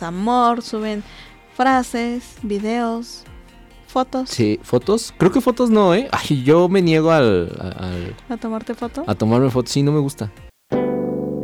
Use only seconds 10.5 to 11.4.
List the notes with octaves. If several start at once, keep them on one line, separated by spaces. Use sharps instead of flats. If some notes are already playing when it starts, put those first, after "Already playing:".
D2 G3 B3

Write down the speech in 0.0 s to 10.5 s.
amor, suben frases, videos, fotos. Sí, fotos. Creo que fotos no, ¿eh? Ay, yo me niego al... ¿A tomarte foto? A tomarme fotos, sí, no me gusta.